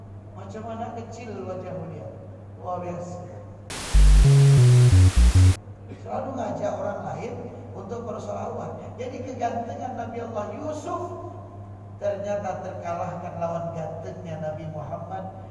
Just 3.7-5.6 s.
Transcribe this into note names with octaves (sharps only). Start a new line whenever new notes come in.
G1
C#3
B2
F#2
A#1
F#2